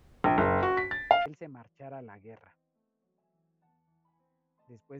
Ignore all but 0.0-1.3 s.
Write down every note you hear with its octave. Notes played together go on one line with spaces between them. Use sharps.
A#1
F#1
F#4
B6
A6
F5